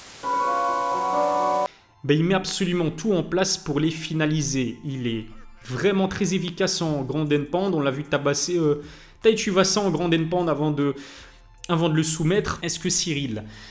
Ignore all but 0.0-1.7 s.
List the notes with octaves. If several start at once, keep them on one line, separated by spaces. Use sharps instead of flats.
C#4 B4
C#5
F4 B4
F4
F#3
D4 B4
C#5
F#3
C#5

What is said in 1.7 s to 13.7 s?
ben, il met absolument tout en place pour les finaliser. Il est vraiment très efficace en grand endpoint. On l'a vu tabasser euh, Taichu en grand endpoint avant avant de le soumettre. Est-ce que Cyril,